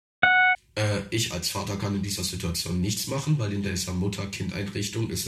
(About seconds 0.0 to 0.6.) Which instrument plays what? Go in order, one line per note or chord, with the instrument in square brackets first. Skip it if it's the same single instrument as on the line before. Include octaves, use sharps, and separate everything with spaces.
[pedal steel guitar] F#5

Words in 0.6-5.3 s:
äh, ich als Vater kann in dieser Situation nichts machen, weil in dieser Mutter-Kind-Einrichtung ist